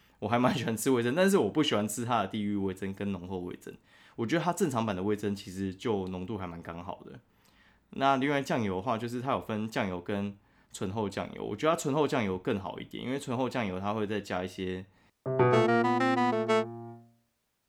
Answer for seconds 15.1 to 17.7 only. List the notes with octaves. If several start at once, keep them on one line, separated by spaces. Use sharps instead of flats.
C3
B2
A#2 A3
A#3
B3
C4
B3
A3
A3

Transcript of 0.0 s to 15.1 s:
我还蛮喜欢吃味噌，但是我不喜欢吃它的地域味噌跟浓厚味噌，我觉得它正常版的味噌其实就浓度还蛮刚好的。那另外酱油的话，就是它有分酱油跟醇厚酱油，我觉得它醇厚酱油更好一点，因为醇厚酱油它会再加一些